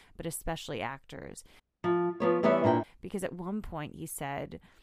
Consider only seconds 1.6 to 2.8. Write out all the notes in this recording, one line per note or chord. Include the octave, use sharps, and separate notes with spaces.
F3
F3 B3 C#5
E3 G3 B3 B4 C#5 E5
A#2 D4 E4 G5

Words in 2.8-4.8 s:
Because at one point he said